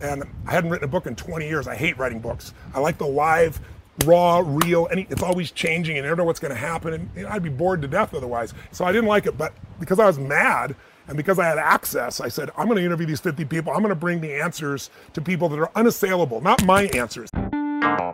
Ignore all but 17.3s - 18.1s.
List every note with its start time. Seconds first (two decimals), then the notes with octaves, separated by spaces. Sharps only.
17.34 D#1 G#1 G3
17.53 D4
17.82 G#2 D3 A#3
17.99 F2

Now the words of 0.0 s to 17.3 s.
And I hadn't written a book in 20 years. I hate writing books. I like the live raw, real, and it's always changing and you never know what's going to happen. And I'd be bored to death otherwise. So I didn't like it. But because I was mad and because I had access, I said, I'm going to interview these 50 people. I'm going to bring the answers to people that are unassailable, not my answers.